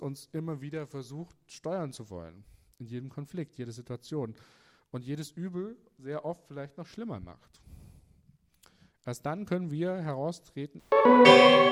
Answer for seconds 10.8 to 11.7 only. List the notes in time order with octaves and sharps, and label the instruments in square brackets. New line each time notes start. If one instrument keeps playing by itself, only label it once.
[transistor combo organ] A4 C#5
B3 B4
[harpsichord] B3 G4 C5 [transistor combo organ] C#5